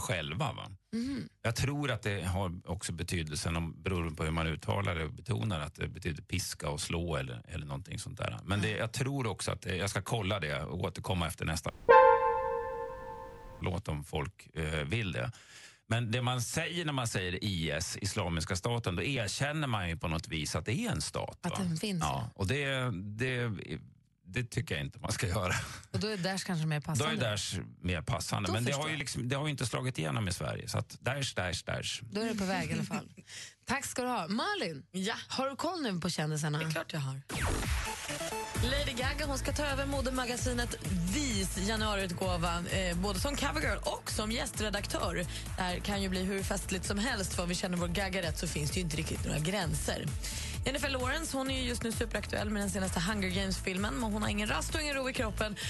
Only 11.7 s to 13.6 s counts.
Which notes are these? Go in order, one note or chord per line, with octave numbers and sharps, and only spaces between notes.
A#4 C5 A5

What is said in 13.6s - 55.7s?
låt om folk eh, vill det. Men det man säger när man säger IS, Islamiska staten, då erkänner man ju på något vis att det är en stat. Att va? den finns. Ja, och det, det, det tycker jag inte man ska göra. Och då är Daesh kanske mer Då passande. är Daesh mer passande. Då Men det har, ju liksom, det har ju inte slagit igenom i Sverige. Så att Daesh, Daesh, Daesh. Då är det på väg i alla fall. Tack ska du ha. Malin, Ja. har du koll nu på kändisarna? Det är klart jag har. Lady Gaga hon ska ta över modemagasinet Vis januariutgåva eh, både som covergirl och som gästredaktör. Det här kan ju bli hur festligt som helst för om vi känner vår Gaga rätt så finns det ju inte riktigt några gränser. Jennifer Lawrence hon är just nu superaktuell med den senaste Hunger Games-filmen men hon har ingen rast och ingen ro i kroppen